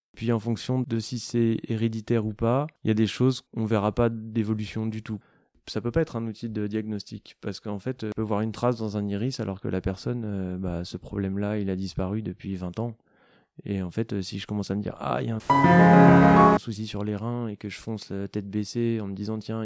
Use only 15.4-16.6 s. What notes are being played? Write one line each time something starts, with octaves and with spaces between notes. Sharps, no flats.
C#3 B5
F3
G#3
C#3
C#2
G#3
C#6